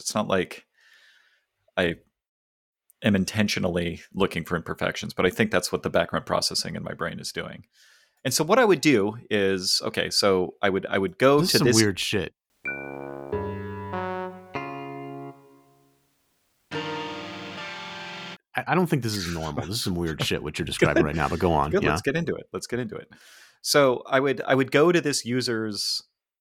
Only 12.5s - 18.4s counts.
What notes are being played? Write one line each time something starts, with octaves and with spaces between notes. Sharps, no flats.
C#2 F#6 D7
G2 G#4
F#3
C#3 F4
G2 D#3 F3 D4 A#4
F3 G3 D5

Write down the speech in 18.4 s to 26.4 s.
I, I don't think this is normal. This is some weird shit what you're describing right now. But go on. Good. yeah. Let's get into it. Let's get into it. So I would I would go to this user's.